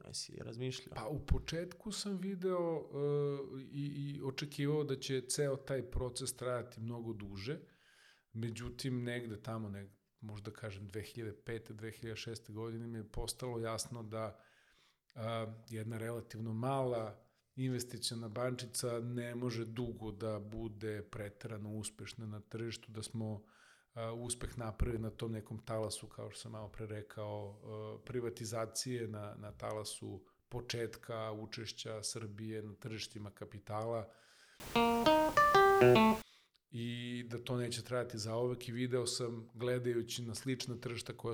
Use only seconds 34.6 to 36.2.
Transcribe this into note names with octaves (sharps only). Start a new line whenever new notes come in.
A#3
D#4
D5
G4
B2
A3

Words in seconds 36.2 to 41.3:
i da to neće trajati za uvek i video sam gledajući na slična tržišta koja